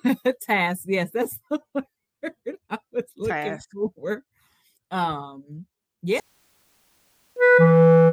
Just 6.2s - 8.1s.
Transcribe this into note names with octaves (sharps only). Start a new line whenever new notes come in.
B4
E3